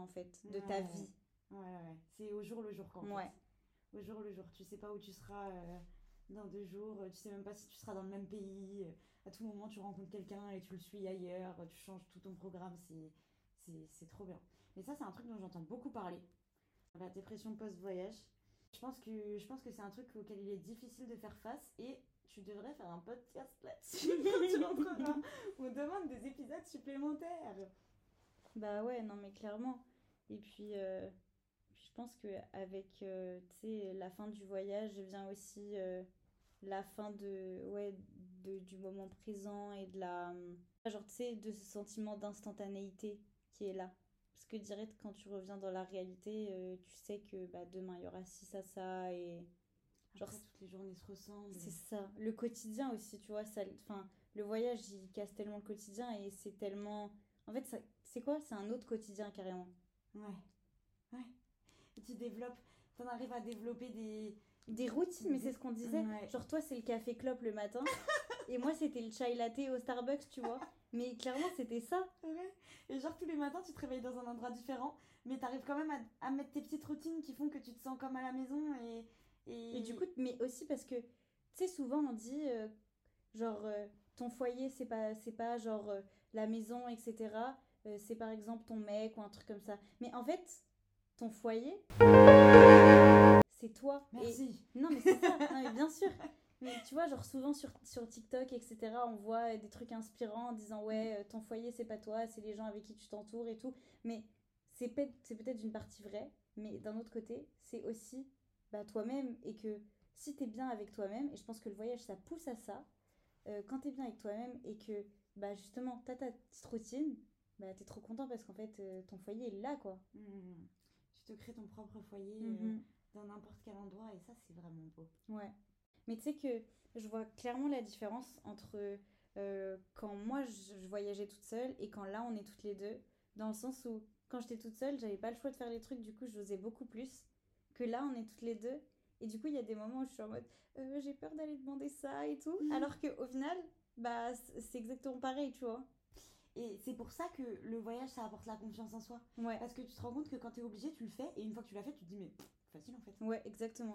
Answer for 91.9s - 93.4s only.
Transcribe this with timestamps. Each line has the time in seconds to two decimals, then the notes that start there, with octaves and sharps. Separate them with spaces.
91.94 G#2
92.01 A#4
92.14 C5
92.27 C#5
92.53 A#4
92.61 C5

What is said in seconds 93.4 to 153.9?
c'est toi. Merci. Non, mais c'est ça. non, mais bien sûr. Mais tu vois, genre souvent sur, sur TikTok, etc., on voit des trucs inspirants en disant ouais, ton foyer, c'est pas toi, c'est les gens avec qui tu t'entoures et tout. Mais c'est peut-être une partie vraie, mais d'un autre côté, c'est aussi bah, toi-même et que si tu es bien avec toi-même, et je pense que le voyage, ça pousse à ça, euh, quand tu es bien avec toi-même et que bah, justement, tu as ta petite routine, bah, tu es trop content parce qu'en fait, euh, ton foyer est là, quoi. Mmh. Tu te crées ton propre foyer euh, mmh. dans n'importe quel endroit et ça, c'est vraiment beau. Ouais. Mais tu sais que je vois clairement la différence entre quand moi, je, je voyageais toute seule et quand là, on est toutes les deux, dans le sens où quand j'étais toute seule, j'avais pas le choix de faire les trucs, du coup, j'osais beaucoup plus. Que là, on est toutes les deux et du coup, il y a des moments où je suis en mode euh, j'ai peur d'aller demander ça et tout. Mhm. Alors qu'au final, bah, c'est exactement pareil, tu vois. Et c'est pour ça que le voyage, ça apporte la confiance en soi. Ouais. Parce que tu te rends compte que quand tu es obligé, tu le fais. Et une fois que tu l'as fait, tu te dis mais facile en fait. Ouais, exactement.